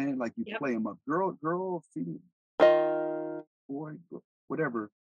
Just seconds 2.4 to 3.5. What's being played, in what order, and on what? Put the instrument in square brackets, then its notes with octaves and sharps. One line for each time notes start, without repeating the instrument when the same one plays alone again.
[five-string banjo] D#3 F4 D#5